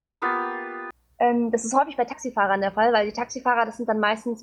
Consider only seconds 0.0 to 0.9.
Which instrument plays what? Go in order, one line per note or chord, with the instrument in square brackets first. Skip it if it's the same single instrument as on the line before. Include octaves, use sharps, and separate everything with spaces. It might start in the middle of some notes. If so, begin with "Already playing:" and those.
[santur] A#3 B3 F4 G4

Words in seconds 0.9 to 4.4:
Ähm, das ist häufig bei Taxifahrern der Fall, weil die Taxifahrer, das sind dann meistens